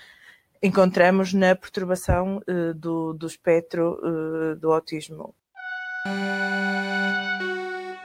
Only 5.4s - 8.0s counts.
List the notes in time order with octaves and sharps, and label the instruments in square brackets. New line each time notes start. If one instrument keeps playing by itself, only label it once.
[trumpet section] F#5
[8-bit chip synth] G3 G5 F#6
F#4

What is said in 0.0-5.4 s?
encontramos na perturbação uh, do, do espectro uh, do autismo.